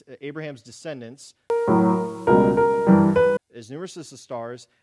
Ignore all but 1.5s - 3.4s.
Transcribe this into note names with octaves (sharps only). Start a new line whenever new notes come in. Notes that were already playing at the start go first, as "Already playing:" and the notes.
Already playing: A#4
A2 F#3
C#2 B2 G3 A#4
A#4
G2 E3 G3
B4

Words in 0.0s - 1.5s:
Abraham's descendants